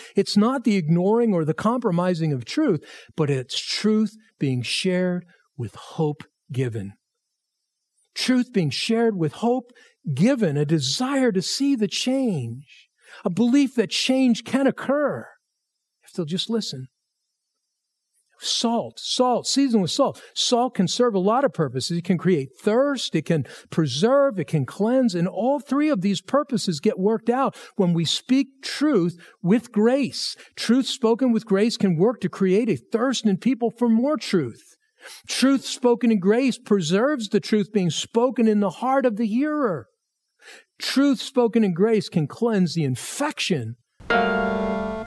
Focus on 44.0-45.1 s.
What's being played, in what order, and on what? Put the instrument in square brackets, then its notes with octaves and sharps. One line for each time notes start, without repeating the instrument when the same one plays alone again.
[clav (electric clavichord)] F#3 A#3 [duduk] G3 [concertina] A3 [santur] F5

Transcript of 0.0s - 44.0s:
It's not the ignoring or the compromising of truth, but it's truth being shared with hope given. Truth being shared with hope given, a desire to see the change, a belief that change can occur if they'll just listen. Salt, salt, seasoned with salt. Salt can serve a lot of purposes. It can create thirst, it can preserve, it can cleanse, and all three of these purposes get worked out when we speak truth with grace. Truth spoken with grace can work to create a thirst in people for more truth. Truth spoken in grace preserves the truth being spoken in the heart of the hearer. Truth spoken in grace can cleanse the infection